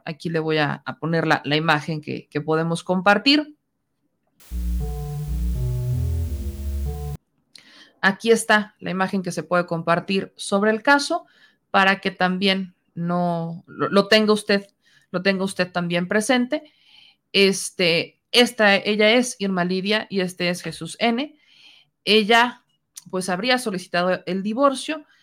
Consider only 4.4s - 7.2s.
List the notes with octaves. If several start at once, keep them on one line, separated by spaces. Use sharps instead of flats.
A#1
D3
A#1
B2
E2
C#2
C#2
D3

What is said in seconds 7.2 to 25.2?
Aquí está la imagen que se puede compartir sobre el caso para que también no lo, lo, tenga usted, lo tenga usted también presente. Este, esta, ella es Irma Lidia y este es Jesús N. Ella, pues, habría solicitado el divorcio